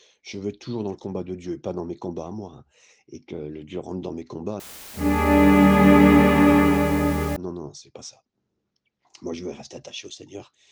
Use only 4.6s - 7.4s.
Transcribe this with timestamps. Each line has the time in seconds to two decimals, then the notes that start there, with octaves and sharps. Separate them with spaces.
4.97 D#2 G3 D4 G#4